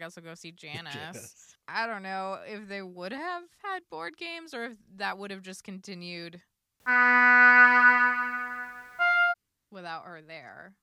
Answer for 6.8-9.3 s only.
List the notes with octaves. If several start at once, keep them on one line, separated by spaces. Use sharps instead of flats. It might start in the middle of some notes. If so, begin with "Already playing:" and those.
B3
F5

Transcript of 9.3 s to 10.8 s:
without her there.